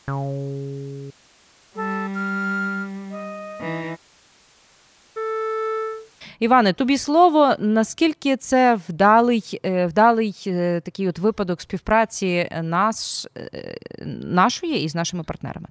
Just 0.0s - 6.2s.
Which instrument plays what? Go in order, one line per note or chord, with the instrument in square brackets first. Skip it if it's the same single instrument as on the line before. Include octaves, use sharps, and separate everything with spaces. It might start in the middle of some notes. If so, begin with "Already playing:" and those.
[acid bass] C#3
[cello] G3 [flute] A4
[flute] F6
D#5
[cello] E3 D#4
[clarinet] A4